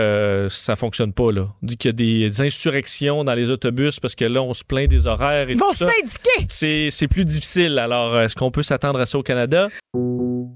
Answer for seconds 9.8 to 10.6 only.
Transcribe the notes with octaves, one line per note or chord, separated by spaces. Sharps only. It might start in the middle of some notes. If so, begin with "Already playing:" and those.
B2
B2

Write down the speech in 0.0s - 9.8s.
ça fonctionne pas. Là. On dit qu'il y a des, insurrections dans les autobus parce que là, on se plaint des horaires et ils vont syndiquer! C'est plus difficile. Alors, est-ce qu'on peut s'attendre à ça au Canada?